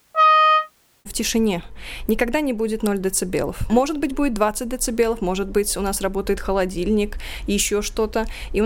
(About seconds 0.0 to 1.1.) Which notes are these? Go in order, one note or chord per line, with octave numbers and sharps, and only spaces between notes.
D#5